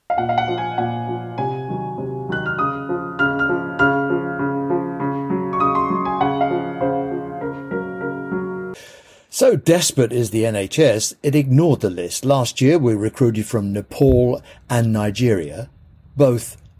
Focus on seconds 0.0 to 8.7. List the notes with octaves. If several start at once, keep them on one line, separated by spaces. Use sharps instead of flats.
F5
A#2 F#5
F5
F#5
F3
G#5
A#2 F#5
F3
C3 G#5
D#3 F#3
C3
D#3 F#3 F#6
F6
C#3 D#6
F3
C#3 F6
F6
F3
C#3 F6
F3
C#3
F3
C#3
F#3
C#6
C#3 D#6
C6
F#3
G#5
C#3 F#5
F5
F3
C#3 C5
F3
C#3 A#4
F#3 A#4
C#3 A#4
F#3